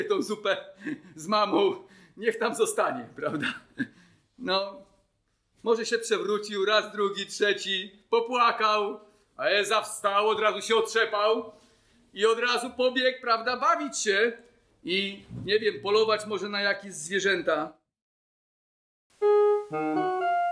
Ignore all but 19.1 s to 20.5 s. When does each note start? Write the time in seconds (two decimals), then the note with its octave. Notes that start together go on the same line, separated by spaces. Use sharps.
19.22 G#4
19.72 D#3
19.96 F#4
20.21 F5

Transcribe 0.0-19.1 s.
tą zupę z mamą, niech tam zostanie, prawda? No, może się przewrócił raz, drugi, trzeci, popłakał, a Eza wstał, od razu się otrzepał i od razu pobiegł, prawda, bawić się i, nie wiem, polować może na jakieś zwierzęta.